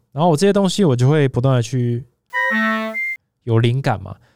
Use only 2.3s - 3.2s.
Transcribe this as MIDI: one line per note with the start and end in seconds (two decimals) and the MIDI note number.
2.34 2.50 72
2.34 2.50 83
2.34 2.75 94
2.51 2.89 57
2.94 3.12 96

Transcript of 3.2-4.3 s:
有灵感嘛。